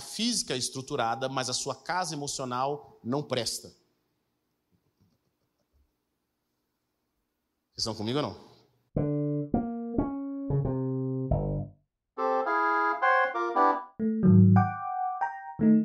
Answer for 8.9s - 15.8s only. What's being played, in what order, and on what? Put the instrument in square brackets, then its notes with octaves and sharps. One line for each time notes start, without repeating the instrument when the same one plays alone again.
[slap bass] D3
A#3
C#4
C#3
C3
G1
[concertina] C4 G4 A4
E4 G#4 F5
C5 C#5 F#5 G5 C6
F4 A#4 D6
B3 D4 E4 G4
[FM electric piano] A3
G#2 D#3 F#3
F#5 G5 D6
G5 A#5
D#3 A3 D#4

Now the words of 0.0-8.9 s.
física estruturada, mas a sua casa emocional não presta. Vocês estão comigo ou não?